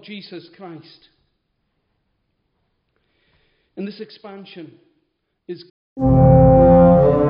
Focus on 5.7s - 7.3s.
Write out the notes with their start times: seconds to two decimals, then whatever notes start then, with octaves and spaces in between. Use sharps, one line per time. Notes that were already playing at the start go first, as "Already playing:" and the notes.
6.00 A1 F2 C3 C4
6.52 F3
6.99 D3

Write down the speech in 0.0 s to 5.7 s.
Jesus Christ. And this expansion is